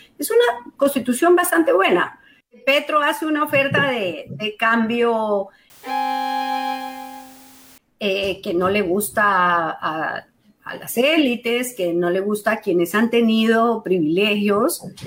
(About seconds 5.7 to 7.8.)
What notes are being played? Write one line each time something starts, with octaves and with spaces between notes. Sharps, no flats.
C4 G#5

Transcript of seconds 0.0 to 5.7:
Es una constitución bastante buena. Petro hace una oferta de, cambio